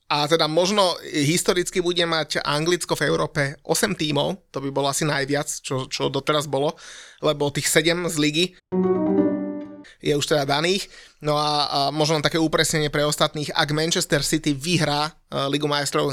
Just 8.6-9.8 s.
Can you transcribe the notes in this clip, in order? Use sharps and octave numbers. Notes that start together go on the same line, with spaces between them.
F#3
F#4
D#4
G3
D4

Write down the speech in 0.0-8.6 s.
A teda možno historicky bude mať Anglicko v Európe 8 tímov, to by bolo asi najviac, čo, čo doteraz bolo, lebo tých 7 z ligy